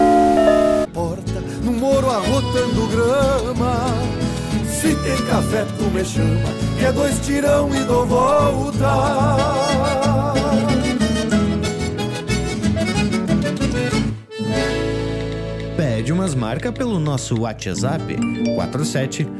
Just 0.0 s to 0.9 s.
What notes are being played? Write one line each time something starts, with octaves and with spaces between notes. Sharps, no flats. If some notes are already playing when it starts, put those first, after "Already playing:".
Already playing: A3 D4 F#4 A4 F5
E5
D#5